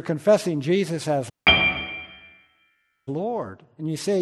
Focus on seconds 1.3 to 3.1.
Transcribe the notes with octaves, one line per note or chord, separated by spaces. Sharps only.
D7 G7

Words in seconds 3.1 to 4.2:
Lord. And you say,